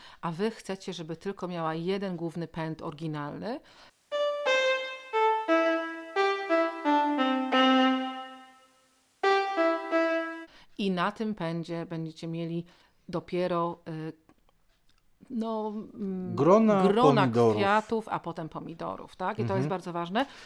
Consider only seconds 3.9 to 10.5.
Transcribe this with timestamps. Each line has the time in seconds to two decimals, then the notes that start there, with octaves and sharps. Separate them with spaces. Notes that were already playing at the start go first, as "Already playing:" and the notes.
4.12 D5
4.46 C5
5.13 A4
5.48 E4
6.16 G4
6.50 E4
6.85 D4
7.18 C4
7.52 C4
9.23 G4
9.57 E4
9.91 E4